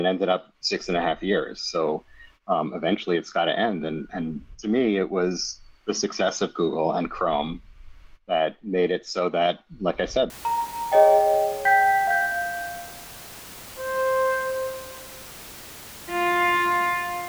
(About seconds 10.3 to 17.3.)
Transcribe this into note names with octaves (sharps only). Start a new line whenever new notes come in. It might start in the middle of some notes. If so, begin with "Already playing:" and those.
A#5
G#4 C#5 D#5 G5
G5 G6 B6
F5 G6
C5
F4